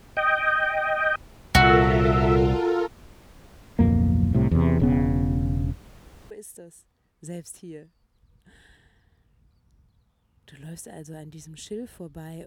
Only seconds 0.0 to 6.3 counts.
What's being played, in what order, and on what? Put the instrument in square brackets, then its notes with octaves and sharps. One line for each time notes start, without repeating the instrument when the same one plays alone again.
[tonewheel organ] D#5 G5
[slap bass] C2 A#2 [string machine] F4 A4 A#4 [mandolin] F#4 [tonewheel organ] E5
[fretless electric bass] D1 B1 F2 A#3
C2 A2 C3
E2 C3
E1 C#3 B3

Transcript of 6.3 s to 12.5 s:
ist das, selbst hier. Du läufst also an diesem Schilf vorbei